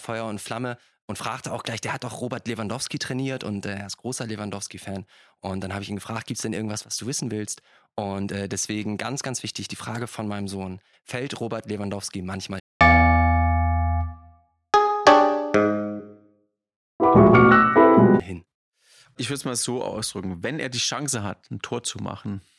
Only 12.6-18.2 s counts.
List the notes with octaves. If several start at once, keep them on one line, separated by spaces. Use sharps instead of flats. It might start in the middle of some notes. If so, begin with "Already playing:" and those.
E2 F5 G#5 D6 A6 C#7
G#4
D4 G4 G#4 C#5 D5
G#2
E4 G4 B4 F#5 B5 D6
D1 F3 G3 G#3 E5 C#6
A1 B2 C#6 D6 F6 C#7
D6 E6 F#6 A#6
C4 E4 G4 A4 B4 B5
B2 F3 G3 G#3